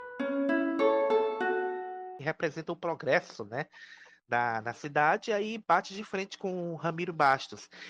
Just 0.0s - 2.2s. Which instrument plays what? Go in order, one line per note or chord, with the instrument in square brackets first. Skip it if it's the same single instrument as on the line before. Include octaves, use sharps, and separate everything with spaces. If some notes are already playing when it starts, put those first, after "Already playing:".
Already playing: [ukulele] B4
C#4
E4
A4 C#5
A4
F#4